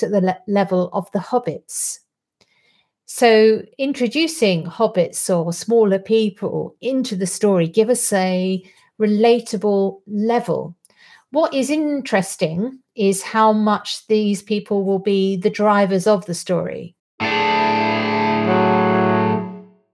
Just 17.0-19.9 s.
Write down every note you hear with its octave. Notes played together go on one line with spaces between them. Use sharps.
A2 D4 E4 G#4
F#3